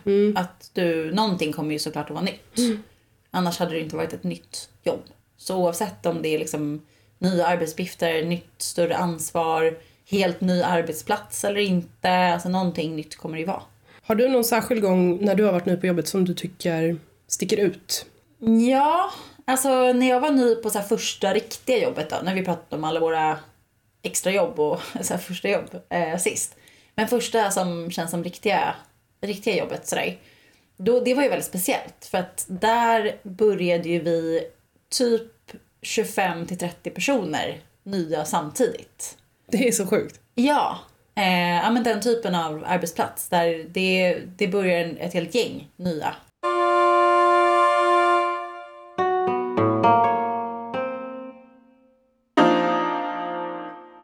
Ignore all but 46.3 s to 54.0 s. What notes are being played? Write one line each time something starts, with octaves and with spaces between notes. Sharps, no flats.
F4 D5
F#4
B3
A2
A#3
C#5
C4
F3 A#3 C4 D4 D#4 F4